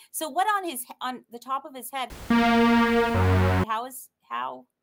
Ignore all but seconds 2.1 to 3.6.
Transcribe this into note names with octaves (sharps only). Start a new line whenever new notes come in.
A#3
F#2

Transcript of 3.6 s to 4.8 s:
How is how